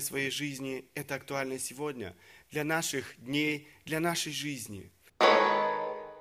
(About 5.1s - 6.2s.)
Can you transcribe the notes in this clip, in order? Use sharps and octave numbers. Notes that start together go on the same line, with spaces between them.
D#3 G#3 A4 B4 C#5